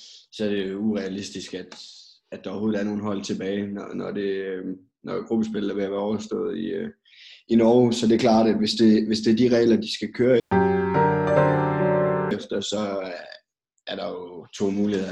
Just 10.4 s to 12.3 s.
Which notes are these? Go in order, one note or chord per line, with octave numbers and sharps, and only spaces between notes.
F#2 G4
D3 A#4
D5
D3 C5
F#3